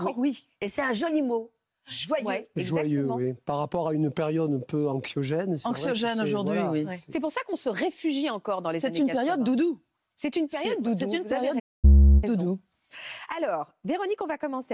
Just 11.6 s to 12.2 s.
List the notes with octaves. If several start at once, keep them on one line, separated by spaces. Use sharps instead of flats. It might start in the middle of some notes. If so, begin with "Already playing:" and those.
C#2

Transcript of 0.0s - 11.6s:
Oui. Et c'est un joli mot. Joyeux. joyeux, oui. Par rapport à une période un peu anxiogène. Anxiogène aujourd'hui, oui. C'est pour ça qu'on se réfugie encore dans les années 80. C'est une période doudou. C'est une période doudou. C'est une période